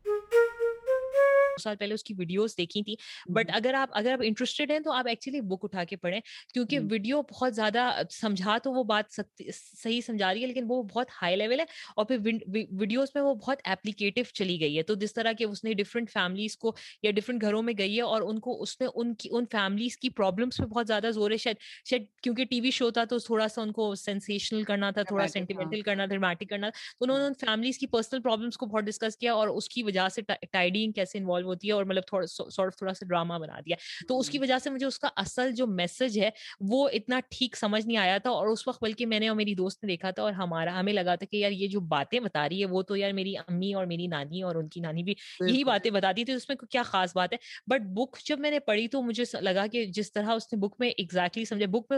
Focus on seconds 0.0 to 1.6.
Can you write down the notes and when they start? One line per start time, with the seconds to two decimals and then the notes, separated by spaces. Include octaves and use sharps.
0.06 G#4
0.32 A#4
0.60 A#4
0.87 C5
1.14 C#5